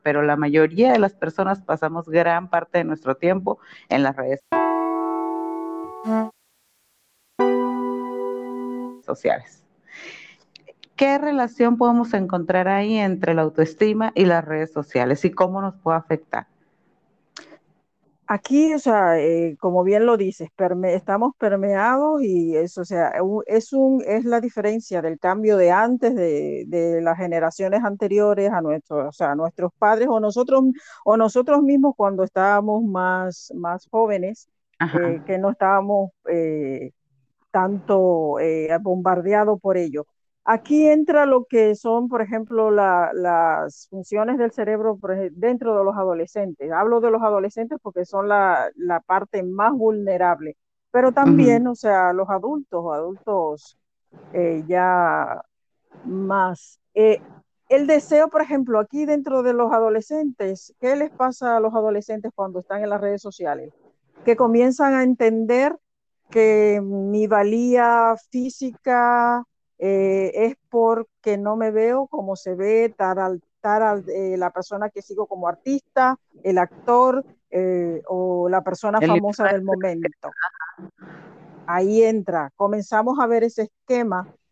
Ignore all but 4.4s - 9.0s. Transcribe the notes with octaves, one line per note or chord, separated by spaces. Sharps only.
E4 F#4 A4
A3
B3 G4 B4 B5